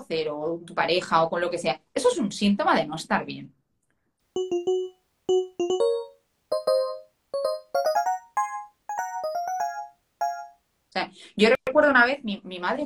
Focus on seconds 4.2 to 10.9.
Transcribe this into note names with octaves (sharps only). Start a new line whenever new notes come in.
F#4
F4
F#4
F#4
F4
F#4
A#4 C#5
C5 D#5
C5 D#5
C#5
C5 D#5
C#5 F5
D#5 F#5
F5 G#5
F#5 A#5
G#5 C6
G#5
F#5 A#5
D#5
F5
F#5
F5 G#5
F5 G#5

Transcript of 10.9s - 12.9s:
sea, yo recuerdo una vez, mi, mi madre